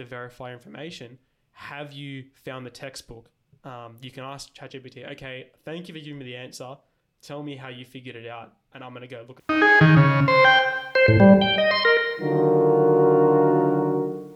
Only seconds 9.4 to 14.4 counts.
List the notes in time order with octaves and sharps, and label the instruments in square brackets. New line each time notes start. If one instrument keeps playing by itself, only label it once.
[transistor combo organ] D#4
G#4
D#3
C#3
C5
G5
[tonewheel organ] C5
A2
G3
G5
D#5
C6
A#4
[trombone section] D3 D#3 F#3 F4 F#4 A#4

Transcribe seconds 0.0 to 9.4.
verify information, have you found the textbook? Um, you can ask ChatGPT, okay, thank you for giving me the answer. Tell me how you figured it out, and I'm going to go look